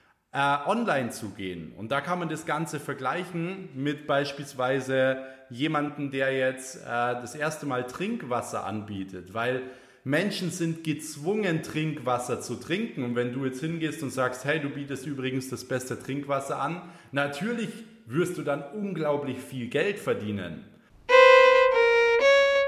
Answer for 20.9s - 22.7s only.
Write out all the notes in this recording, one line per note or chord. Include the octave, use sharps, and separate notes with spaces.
B4 C5
A#4
C#5